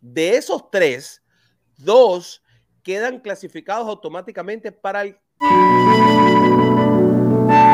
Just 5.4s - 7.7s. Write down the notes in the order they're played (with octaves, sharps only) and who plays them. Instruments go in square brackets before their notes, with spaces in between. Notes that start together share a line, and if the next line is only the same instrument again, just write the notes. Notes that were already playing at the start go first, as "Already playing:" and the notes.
Already playing: [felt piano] D4 [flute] B5
[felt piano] F#3
B2
A3
D4
F#3
B2
A3
D4
F#3
B2
A3
[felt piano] D4 [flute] A5